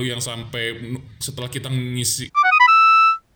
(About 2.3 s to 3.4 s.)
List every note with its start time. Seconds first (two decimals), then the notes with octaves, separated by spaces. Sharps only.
2.36 D6
2.44 F#5
2.52 D#6
2.60 B5
2.68 E6